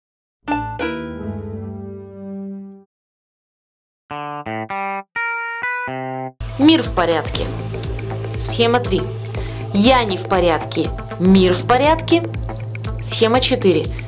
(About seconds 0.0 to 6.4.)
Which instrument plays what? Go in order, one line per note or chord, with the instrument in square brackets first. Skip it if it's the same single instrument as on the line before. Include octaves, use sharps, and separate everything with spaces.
[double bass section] A1 [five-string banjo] D4 A5
[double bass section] D#2 [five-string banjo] E4 A#4 B4
[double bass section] G2 G#3 A3
G3
[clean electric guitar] D3
A2
G3
A#4
B4
C3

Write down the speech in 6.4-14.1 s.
мир в порядке. Схема 3. Я не в порядке, мир в порядке. Схема 4.